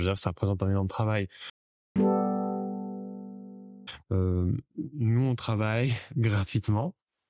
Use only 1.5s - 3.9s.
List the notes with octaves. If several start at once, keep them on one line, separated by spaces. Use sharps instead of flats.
G3 B3 A4